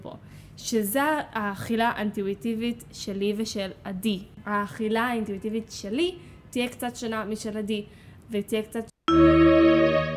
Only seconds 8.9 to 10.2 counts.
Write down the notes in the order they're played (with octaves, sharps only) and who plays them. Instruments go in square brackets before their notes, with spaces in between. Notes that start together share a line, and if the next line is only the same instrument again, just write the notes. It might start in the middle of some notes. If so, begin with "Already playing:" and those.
[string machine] D#2 C#5 D#5 [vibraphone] E4